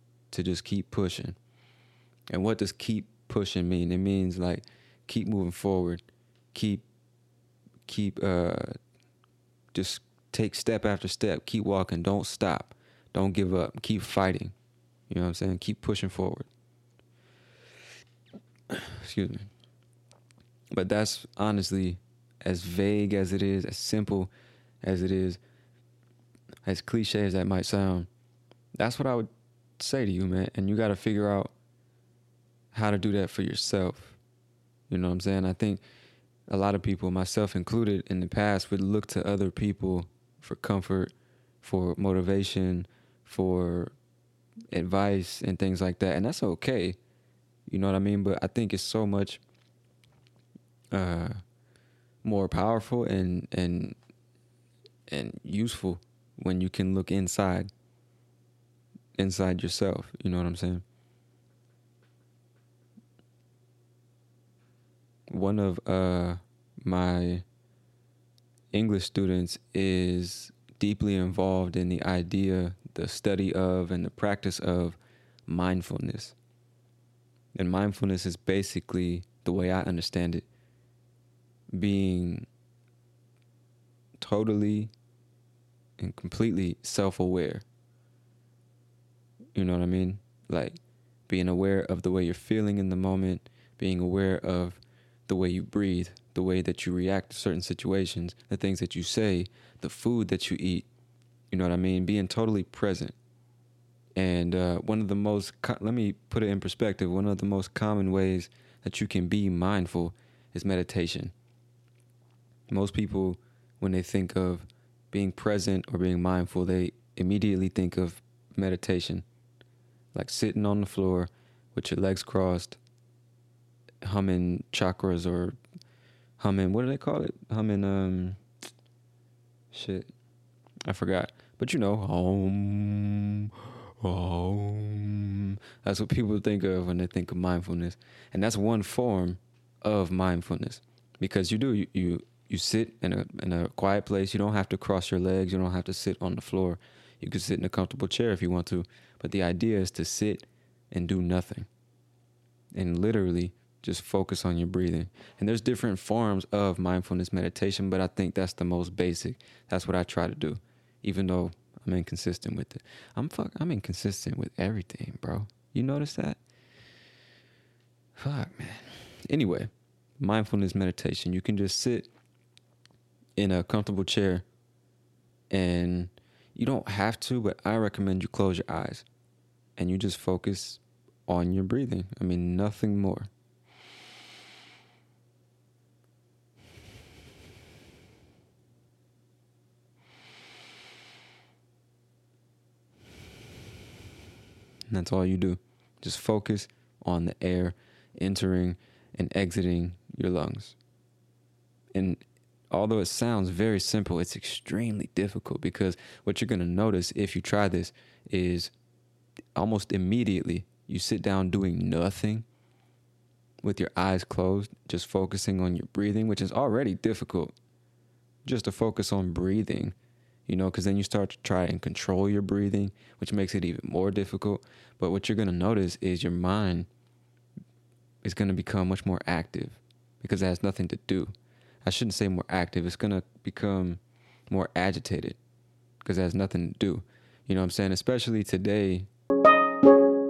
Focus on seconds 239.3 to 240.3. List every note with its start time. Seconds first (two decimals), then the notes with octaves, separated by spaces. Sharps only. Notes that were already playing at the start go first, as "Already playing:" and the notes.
Already playing: C#4 G#4 C#5
239.45 D#5
239.83 C#4 G#4 C#5